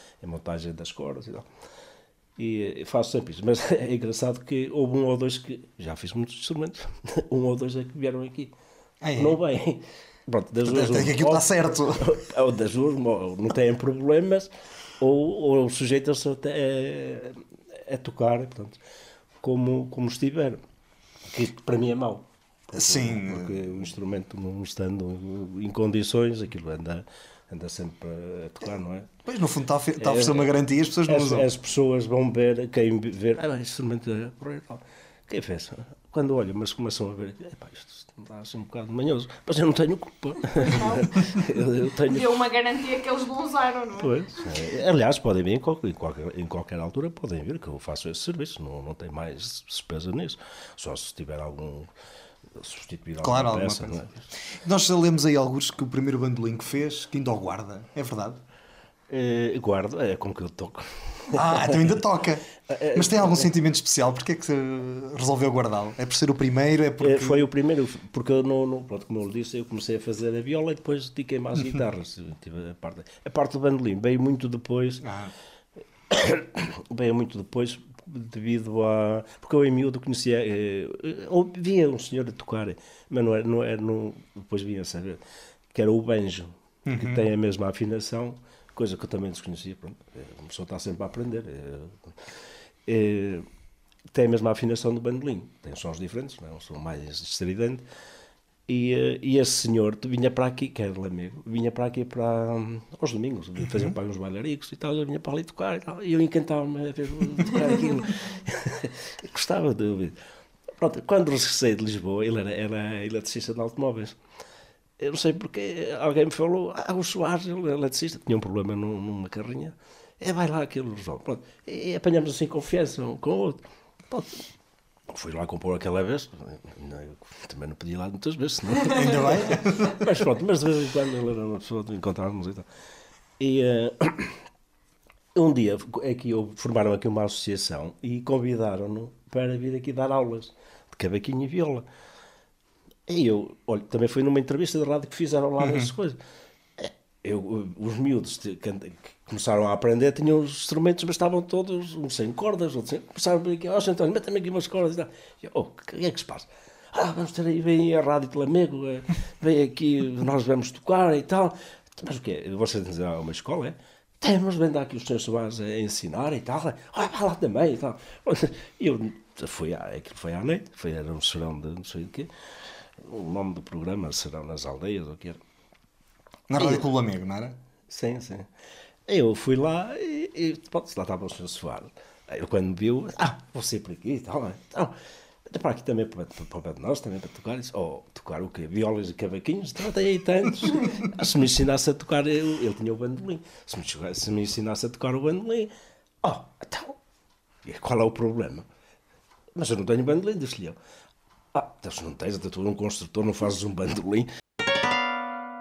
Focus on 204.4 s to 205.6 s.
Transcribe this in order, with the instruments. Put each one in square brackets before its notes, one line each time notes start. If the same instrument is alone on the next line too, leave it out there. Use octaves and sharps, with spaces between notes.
[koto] A#4
C#5
D5
B3
F5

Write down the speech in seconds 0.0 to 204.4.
a montagem das cordas e tal. E eh, faço sempre isso. Mas é engraçado que houve um ou dois que. Já fiz muitos instrumentos. Um ou dois é que vieram aqui. Ah, é? Não bem. Pronto, das duas. Até que aquilo ou- está certo. Ou das duas, ou não têm problemas, ou, ou sujeitam-se até a, a tocar, portanto, como, como estiver. Que para mim é mau. Porque- Sim. Porque o instrumento não estando em condições, aquilo anda, anda sempre a tocar, não é? Pois, no fundo, está a está a oferecer uma garantia e as pessoas não As, usam. as pessoas vão ver, quem ver, ah, este instrumento é. Quem fez? Quando olham, mas começam a ver, epá, isto está assim um bocado manhoso, mas eu não tenho culpa. eu, eu tenho. Deu uma garantia que eles não usaram, não é? Pois, é, aliás, podem vir em qualquer, em, qualquer, em qualquer altura, podem vir que eu faço esse serviço, não, não tem mais despesa nisso. Só se tiver algum. Substituir alguma Claro, alguma peça, coisa. não é? Nós lemos aí alguns que o primeiro bandolim que fez, que ainda o guarda. É verdade? Eh, guardo, é com que eu toco. Ah, então ainda toca. Mas tem algum sentimento especial? Porquê é que eh, resolveu guardá-lo? É por ser o primeiro? É porque... Eh, Foi o primeiro, porque eu não, não- pronto, como eu lhe disse, eu comecei a fazer a viola e depois dediquei-me às guitarras. Eu tive a, parte, a parte do bandolim veio muito depois, Ah, veio muito depois devido a. Porque eu em miúdo conhecia. eh, via um senhor a tocar, mas não era, não era não, depois vinha a saber, que era o banjo, que tem a mesma afinação, coisa que eu também desconhecia. Pronto, eh, uma pessoa está sempre a aprender. eh, eh, tem a mesma afinação do bandolim, tem sons diferentes, não é? um som mais estridente. E, eh, e esse senhor vinha para aqui, que era de Lamego, vinha para aqui para, hum, aos domingos, faziam para uns bailaricos e tal, eu vinha para ali tocar e tal, e eu encantava-me a ver tocar aquilo. Gostava de ouvir. Pronto, quando regressei de Lisboa, ele era, era eletricista de automóveis. Eu não sei porque alguém me falou, ah, o Soares, ele é eletricista, tinha um problema num- numa carrinha, é, vai lá aquilo resolve. Pronto, e apanhamos assim confiança um com o outro. Pronto, fui lá compor aquela vez, não, também não ir lá muitas vezes, senão... ainda bem? mas pronto, mas de vez em quando ele era uma pessoa de encontrarmos e tal. E eh, um dia é que eu, formaram aqui uma associação e convidaram-no para vir aqui dar aulas de cavaquinho e viola. E eu, olha, também foi numa entrevista de rádio que fizeram lá nessas coisas. É, Eu, os miúdos começaram a aprender tinham os instrumentos, mas estavam todos uns sem cordas, outros sem. Começaram a aqui, ó, oh, António, mete-me aqui umas cordas e tal. E eu, oh, o que é que se passa? Ah, vamos ter aí, vem a Rádio de Lamego, eh, vem aqui, nós vamos tocar e tal. Mas o quê? Vocês dizem, ah, uma escola, é? Temos, vem dar aqui os senhores Soares a ensinar e tal. Ah, vai lá também e tal. E eu fui, à, aquilo foi à noite, foi, era um serão de não sei de quê. O nome do programa, serão nas aldeias, ou o que era. Na Rádio Clube Amigo, não era? Sim, sim. Eu fui lá e, e pronto, lá estava o Sr. Soares. Ele quando me viu, ah, você por aqui e tal, né? então, para aqui também para, para, para o pé de nós, também para tocar isso. Oh, tocar o quê? Violas e cavaquinhos? Então tem aí tantos. Se me ensinasse a tocar, eu, ele tinha o bandolim. Se me, se me ensinasse a tocar o bandolim, oh, então, qual é o problema? Mas eu não tenho bandolim, disse-lhe eu. Ah, então não tens, até tu um construtor, não fazes um bandolim.